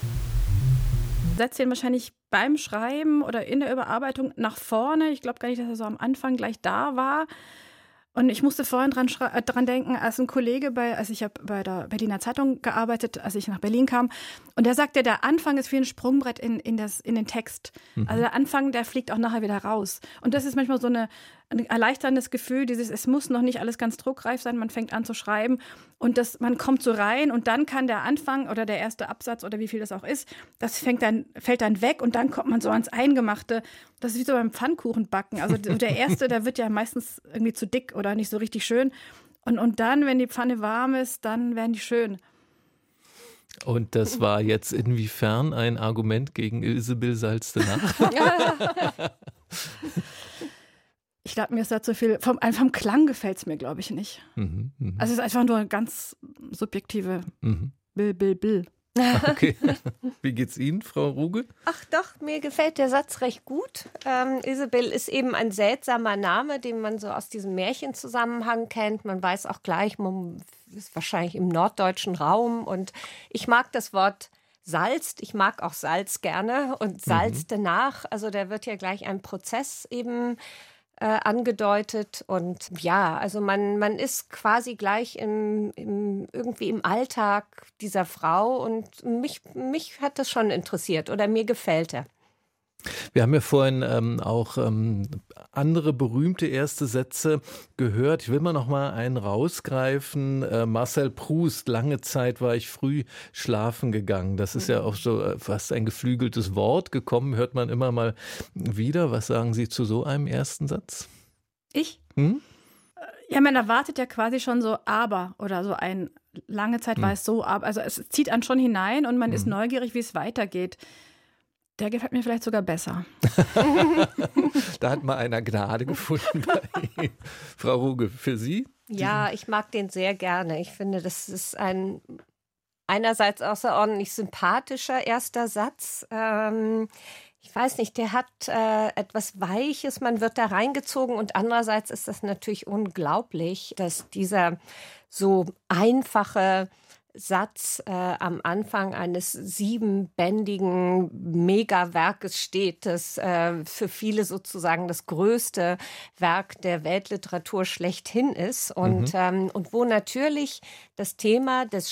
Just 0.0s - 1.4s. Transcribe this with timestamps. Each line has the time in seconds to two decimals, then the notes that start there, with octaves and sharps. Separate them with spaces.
0.02 A#2
0.15 G1
0.30 E1
0.48 G2
0.61 C3
0.78 D#1
0.93 A#2
1.11 F1
1.24 E3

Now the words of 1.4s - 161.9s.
setzt den wahrscheinlich beim Schreiben oder in der Überarbeitung nach vorne. Ich glaube gar nicht, dass er so am Anfang gleich da war. Und ich musste vorhin dran, äh, dran denken, als ein Kollege bei, als ich habe bei der Berliner Zeitung gearbeitet, als ich nach Berlin kam, und der sagte, der Anfang ist wie ein Sprungbrett in, in, das, in den Text. Mhm. Also der Anfang, der fliegt auch nachher wieder raus. Und das ist manchmal so eine, ein erleichterndes Gefühl, dieses, es muss noch nicht alles ganz druckreif sein, man fängt an zu schreiben und das, man kommt so rein und dann kann der Anfang oder der erste Absatz oder wie viel das auch ist, das fängt dann, fällt dann weg und dann kommt man so ans Eingemachte. Das ist wie so beim Pfannkuchenbacken. Also der erste, der wird ja meistens irgendwie zu dick oder nicht so richtig schön. Und, und dann, wenn die Pfanne warm ist, dann werden die schön. Und das war jetzt inwiefern ein Argument gegen Ilsebill Salstenach? ich glaube, mir ist da zu viel. Vom, vom Klang gefällt es mir, glaube ich, nicht. Mhm, mh. Also es ist einfach nur eine ganz subjektive mhm. Bill, Bill, Bill. Okay. Wie geht's Ihnen, Frau Ruge? Ach doch, mir gefällt der Satz recht gut. Ähm, Isabel ist eben ein seltsamer Name, den man so aus diesem Märchenzusammenhang kennt. Man weiß auch gleich, man ist wahrscheinlich im norddeutschen Raum. Und ich mag das Wort salzt. Ich mag auch Salz gerne und salzte mhm. nach. Also da wird ja gleich ein Prozess eben äh, angedeutet. Und ja, also man, man ist quasi gleich im, im, irgendwie im Alltag dieser Frau und mich, mich hat das schon interessiert oder mir gefällt er. Wir haben ja vorhin ähm, auch ähm, andere berühmte erste Sätze gehört. Ich will mal noch mal einen rausgreifen. Äh, Marcel Proust, lange Zeit war ich früh schlafen gegangen. Das ist ja auch so äh, fast ein geflügeltes Wort gekommen, hört man immer mal wieder. Was sagen Sie zu so einem ersten Satz? Ich? Hm? Ja, man erwartet ja quasi schon so aber oder so ein lange Zeit war hm. es so, aber also es zieht einen schon hinein und man hm. ist neugierig, wie es weitergeht. Der gefällt mir vielleicht sogar besser. da hat mal einer Gnade gefunden bei Frau Ruge. Für Sie? Ja, ich mag den sehr gerne. Ich finde, das ist ein einerseits außerordentlich sympathischer erster Satz. Ähm, ich weiß nicht, der hat äh, etwas Weiches, man wird da reingezogen und andererseits ist das natürlich unglaublich, dass dieser so einfache Satz äh, am Anfang eines siebenbändigen Megawerkes steht, das äh, für viele sozusagen das größte Werk der Weltliteratur schlechthin ist und, mhm. ähm, und wo natürlich das Thema des